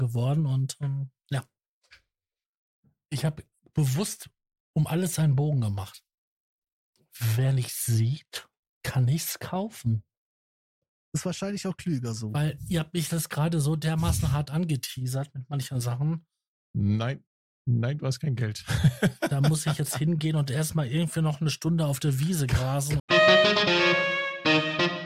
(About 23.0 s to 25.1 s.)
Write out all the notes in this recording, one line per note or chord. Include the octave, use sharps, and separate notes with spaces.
F3 D#5
F#3
G#3
G#3
F3
C#5
D#3 D#5
F3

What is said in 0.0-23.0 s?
geworden und ähm, ja. Ich habe bewusst um alles einen Bogen gemacht. Wer nicht sieht, kann nichts kaufen. Ist wahrscheinlich auch klüger so. Weil ihr habt mich das gerade so dermaßen hart angeteasert mit manchen Sachen. Nein, nein, du hast kein Geld. Da muss ich jetzt hingehen und erstmal irgendwie noch eine Stunde auf der Wiese grasen